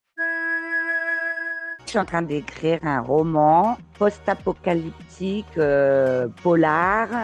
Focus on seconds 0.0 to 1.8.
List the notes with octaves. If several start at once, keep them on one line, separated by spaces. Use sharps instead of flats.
E4 G#6